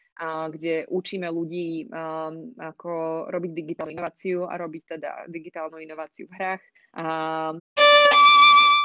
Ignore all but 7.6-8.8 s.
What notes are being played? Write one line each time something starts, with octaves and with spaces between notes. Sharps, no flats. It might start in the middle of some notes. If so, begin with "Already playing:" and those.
D5
D6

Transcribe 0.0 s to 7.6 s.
kde učíme ľudí, ako robiť digitálnu inováciu a robiť teda digitálnu inováciu v hrách. A